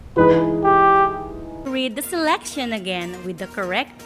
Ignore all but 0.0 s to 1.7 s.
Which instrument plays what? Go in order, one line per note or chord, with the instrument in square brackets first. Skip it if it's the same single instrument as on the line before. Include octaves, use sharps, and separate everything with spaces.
[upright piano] E3 G#3 D#4 G#4 [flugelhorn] B4
[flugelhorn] G4